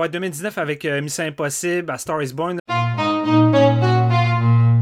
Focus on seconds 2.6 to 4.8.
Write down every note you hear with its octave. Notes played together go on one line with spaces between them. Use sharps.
A#2 F4
G#2 D#4
A#2 D#4
A#2 C#4
F#4
F4
A#2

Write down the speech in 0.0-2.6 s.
Ouais, 2019 avec euh, Mission Impossible, à Star is Born.